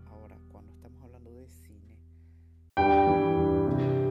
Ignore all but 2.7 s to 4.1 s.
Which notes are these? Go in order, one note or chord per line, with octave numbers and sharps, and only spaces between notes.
G2 G5
E3
G2
C3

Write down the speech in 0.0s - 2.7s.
Ahora, cuando estamos hablando de cine,